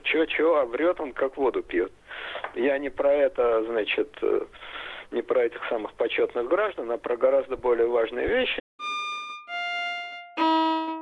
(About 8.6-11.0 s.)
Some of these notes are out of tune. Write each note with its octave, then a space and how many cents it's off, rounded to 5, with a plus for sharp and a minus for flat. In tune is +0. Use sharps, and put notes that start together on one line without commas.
D6 +45
F5 +5
E4 -45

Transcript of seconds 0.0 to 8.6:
Чего-чего, а врет он как воду пьет. Я не про это, значит, э, не про этих самых почетных граждан, а про гораздо более важные вещи.